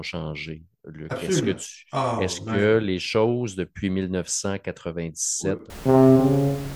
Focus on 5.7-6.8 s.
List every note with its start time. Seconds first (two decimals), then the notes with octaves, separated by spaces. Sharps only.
5.86 C3
6.19 C#3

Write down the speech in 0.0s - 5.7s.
changé? Est-ce que tu, Ah, est-ce que les choses depuis oui, 1997,